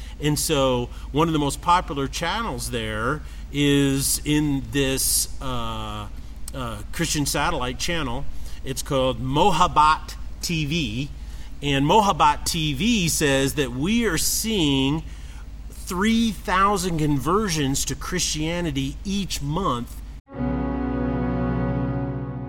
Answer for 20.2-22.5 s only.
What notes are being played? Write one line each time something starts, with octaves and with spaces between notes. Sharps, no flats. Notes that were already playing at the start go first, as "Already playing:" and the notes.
B1 C#3 F3 F#3 B3 C#4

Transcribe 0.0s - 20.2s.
And so one of the most popular channels there is in this uh, uh, Christian satellite channel. It's called Mohabbat TV. And Mohabbat TV says that we are seeing 3,000 conversions to Christianity each month